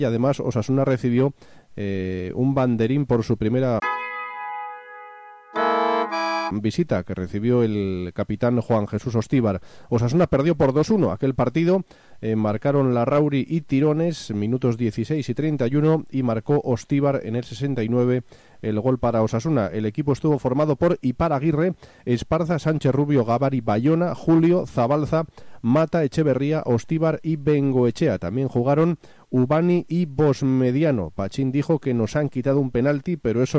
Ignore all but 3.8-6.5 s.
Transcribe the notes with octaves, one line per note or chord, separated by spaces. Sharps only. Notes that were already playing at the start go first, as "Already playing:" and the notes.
G#4 B4
G#3 A#3 E4 A4
E4 G#5 D6